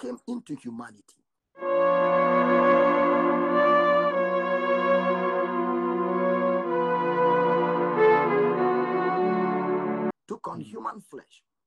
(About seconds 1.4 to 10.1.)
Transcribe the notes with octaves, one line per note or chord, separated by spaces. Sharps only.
F3 B3 D4 F4 C#5
D5
F#3 B3 F4 C#5
C#5
D3 F3 B3 F4 B4
A4
G#4
F#4
D3 F#3 A3 D4 F4